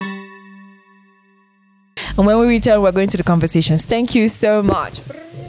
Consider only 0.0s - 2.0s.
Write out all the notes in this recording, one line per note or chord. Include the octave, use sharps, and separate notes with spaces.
G3 B5 C#6 A6 A#6 E7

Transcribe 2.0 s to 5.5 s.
And when we return, we're going to the conversations. Thank you so much.